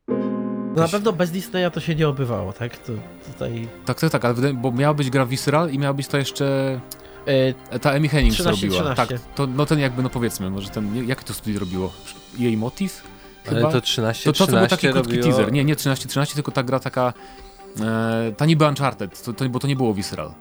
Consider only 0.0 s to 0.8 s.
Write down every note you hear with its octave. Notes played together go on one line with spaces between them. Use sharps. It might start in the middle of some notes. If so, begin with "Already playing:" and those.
B2 G#3 C4